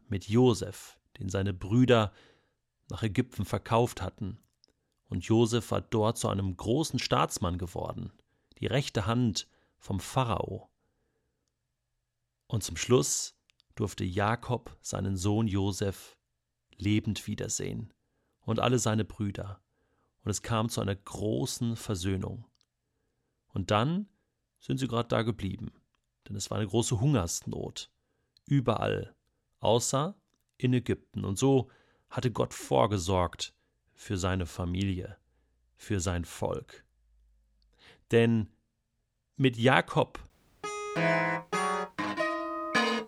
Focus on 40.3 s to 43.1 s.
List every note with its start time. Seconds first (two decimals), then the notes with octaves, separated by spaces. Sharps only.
40.64 G#4
40.96 G#2 E3
41.53 F#3 G3 G#4
41.98 G2 B2
42.17 E4 D#5
42.75 A3 A#3